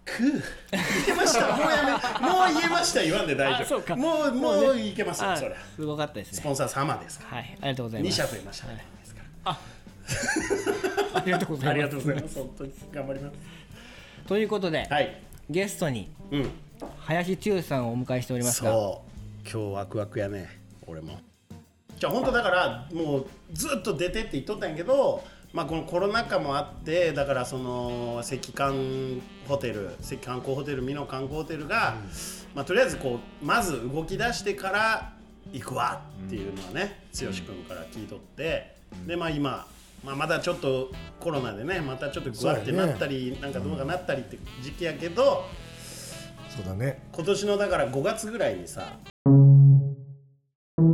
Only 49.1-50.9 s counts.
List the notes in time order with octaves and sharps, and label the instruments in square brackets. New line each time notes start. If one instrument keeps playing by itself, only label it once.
[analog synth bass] C#3
E3